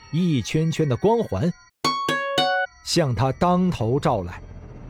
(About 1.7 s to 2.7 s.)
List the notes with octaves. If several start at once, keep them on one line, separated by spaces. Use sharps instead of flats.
C#6
C#5
F#5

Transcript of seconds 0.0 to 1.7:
一圈圈的光环